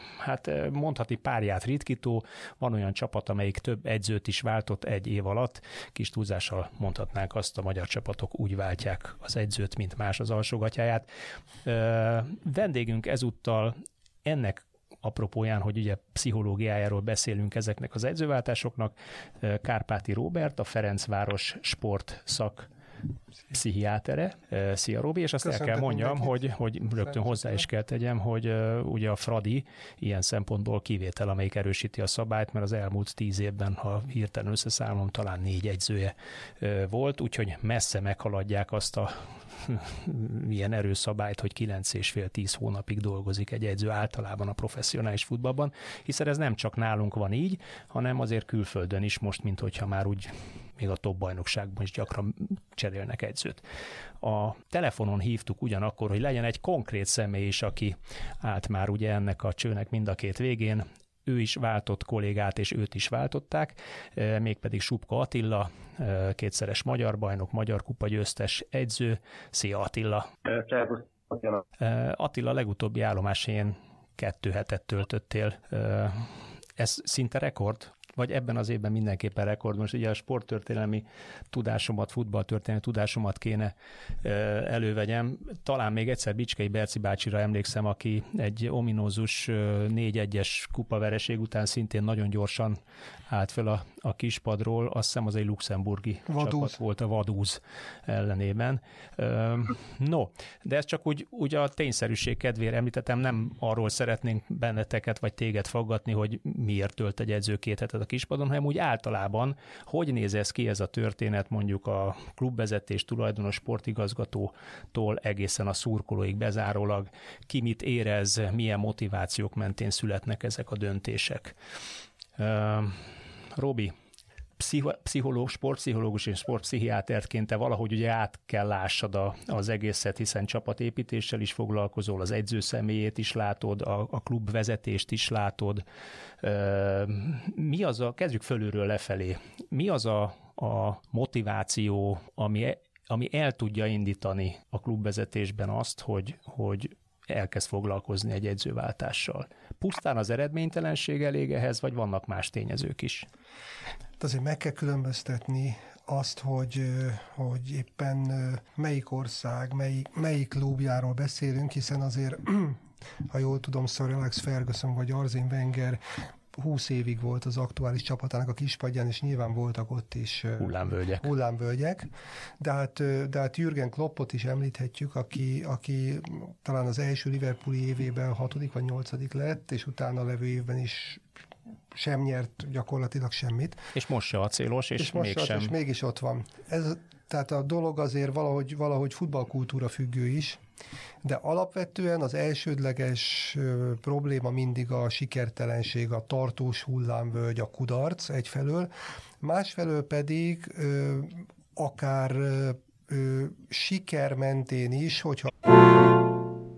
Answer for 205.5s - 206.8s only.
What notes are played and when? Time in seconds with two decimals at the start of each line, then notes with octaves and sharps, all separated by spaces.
205.66 B2 F#3 A3 F4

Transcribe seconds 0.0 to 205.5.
hát mondhati párját ritkító. Van olyan csapat, amelyik több egyzőt is váltott egy év alatt. Kis túlzással mondhatnánk azt, a magyar csapatok úgy váltják az edzőt, mint más az alsógatyáját. Vendégünk ezúttal ennek apropóján, hogy ugye pszichológiájáról beszélünk ezeknek az edzőváltásoknak, Kárpáti Róbert, a Ferencváros sport szak pszichiátere. Szia Robi, és azt Köszöntek el kell mondjam, hogy, hogy rögtön hozzá is kell tegyem, hogy ugye a Fradi ilyen szempontból kivétel, amelyik erősíti a szabályt, mert az elmúlt tíz évben, ha hirtelen összeszámolom, talán négy egyzője volt, úgyhogy messze meghaladják azt a ilyen erőszabályt, hogy 9 és fél 10 hónapig dolgozik egy edző általában a professzionális futballban, hiszen ez nem csak nálunk van így, hanem azért külföldön is most, mint hogyha már úgy még a top bajnokságban is gyakran cserélnek edzőt. A telefonon hívtuk ugyanakkor, hogy legyen egy konkrét személy is, aki állt már ugye ennek a csőnek mind a két végén, ő is váltott kollégát, és őt is váltották, e, mégpedig Subka Attila, e, kétszeres magyar bajnok, magyar kupa győztes edző. Szia Attila! E, Attila legutóbbi állomásén kettő hetet töltöttél. Ez szinte rekord? Vagy ebben az évben mindenképpen rekord. Most ugye a sporttörténelmi tudásomat, futballtörténelmi tudásomat kéne elővegyem. Talán még egyszer Bicskei Berci bácsira emlékszem, aki egy ominózus 4-1-es kupavereség után szintén nagyon gyorsan állt fel a, a kispadról. Azt hiszem az egy luxemburgi Vadúz. csapat volt a Vadúz ellenében. No, de ez csak úgy, úgy a tényszerűség kedvére említettem, nem arról szeretnénk benneteket vagy téged faggatni, hogy miért tölt egy edző két hetet a kispadon, hanem úgy általában, hogy néz ez ki ez a történet mondjuk a klubvezetés, tulajdonos sportigazgatótól egészen a szurkolóig bezárólag, ki mit érez, milyen motivációk mentén születnek ezek a döntések. Uh, Robi, pszichológus, sportpszichológus és sportpszichiáterként te valahogy ugye át kell lássad a, az egészet, hiszen csapatépítéssel is foglalkozol, az edző személyét is látod, a, a klub vezetést is látod. Mi az a, kezdjük fölülről lefelé, mi az a, a motiváció, ami, ami el tudja indítani a klubvezetésben azt, hogy, hogy elkezd foglalkozni egy edzőváltással. Pusztán az eredménytelenség elég ehhez, vagy vannak más tényezők is? Azért meg kell különböztetni azt, hogy, hogy éppen melyik ország, melyik, melyik klubjáról beszélünk, hiszen azért ha jól tudom, Sir Alex Ferguson vagy Arzén Wenger 20 évig volt az aktuális csapatának a kispadján, és nyilván voltak ott is hullámvölgyek. hullámvölgyek. De hát, de hát Jürgen Kloppot is említhetjük, aki, aki talán az első Liverpooli évében hatodik vagy nyolcadik lett, és utána levő évben is sem nyert gyakorlatilag semmit. És most se acélos, és, és most mégsem. és mégis ott van. Ez, tehát a dolog azért valahogy, valahogy futballkultúra függő is, de alapvetően az elsődleges ö, probléma mindig a sikertelenség, a tartós hullámvölgy, a kudarc egyfelől, másfelől pedig ö, akár ö, siker mentén is, hogyha